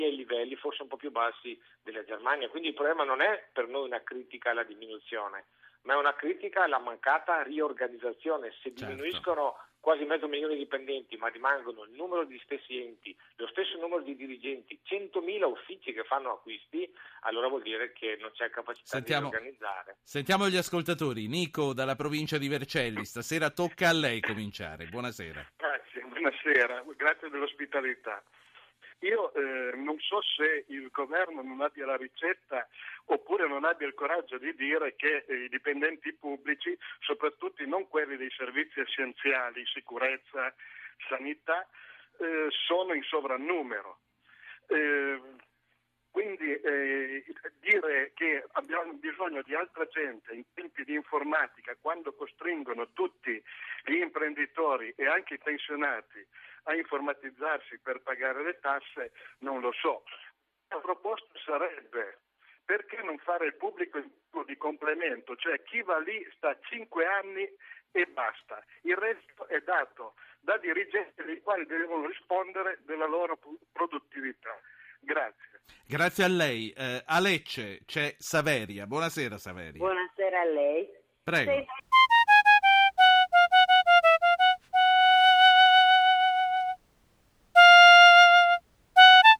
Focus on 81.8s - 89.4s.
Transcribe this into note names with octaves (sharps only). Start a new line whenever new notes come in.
C6
A#5
G#5
G#5
G5
F#5
F5
F#5
F#5
F5
E5
F5
F#5
F#5
F5
F#5
A5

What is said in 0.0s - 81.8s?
ai livelli forse un po' più bassi della Germania, quindi il problema non è per noi una critica alla diminuzione, ma è una critica alla mancata riorganizzazione. Se Certo. diminuiscono quasi mezzo milione di dipendenti, ma rimangono il numero di stessi enti, lo stesso numero di dirigenti, 100.000 uffici che fanno acquisti, allora vuol dire che non c'è capacità Sentiamo- di organizzare. Sentiamo gli ascoltatori. Nico dalla provincia di Vercelli, stasera tocca a lei cominciare. Buonasera. Grazie, buonasera, grazie dell'ospitalità. Io eh, non so se il governo non abbia la ricetta oppure non abbia il coraggio di dire che eh, i dipendenti pubblici, soprattutto non quelli dei servizi essenziali, sicurezza, sanità, eh, sono in sovrannumero. Quindi eh, dire che abbiamo bisogno di altra gente in tempi di informatica, quando costringono tutti gli imprenditori e anche i pensionati a informatizzarsi per pagare le tasse, non lo so. La proposta sarebbe perché non fare il pubblico di complemento, cioè chi va lì sta cinque anni e basta, il resto è dato da dirigenti i quali devono rispondere della loro produttività. Grazie. Grazie a lei. Eh, a Lecce c'è Saveria. Buonasera Saveria. Buonasera a lei. Prego. Senta,